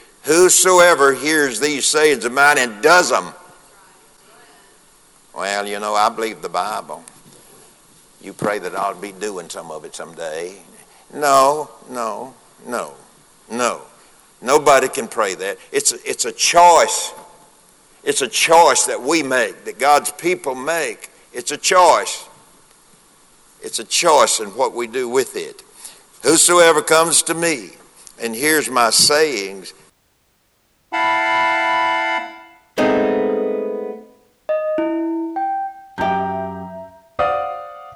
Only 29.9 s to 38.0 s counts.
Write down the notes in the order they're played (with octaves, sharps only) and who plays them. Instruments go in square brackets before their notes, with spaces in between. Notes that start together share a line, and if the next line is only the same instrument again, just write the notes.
[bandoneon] E4 F5 F#5 A5 B5
[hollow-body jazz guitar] G#3 A3 B3 C4 D#4
[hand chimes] D#5
E4
G5
[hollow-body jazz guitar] F#2 G4 [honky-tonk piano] E5 A#5 G6
[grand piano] C5 D5 F5 F#5 D#6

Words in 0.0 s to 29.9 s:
Whosoever hears these sayings of mine and does them. Well, you know, I believe the Bible. You pray that I'll be doing some of it someday. No, no, no, no. Nobody can pray that. It's it's a choice. It's a choice that we make, that God's people make. It's a choice. It's a choice in what we do with it. Whosoever comes to me and hears my sayings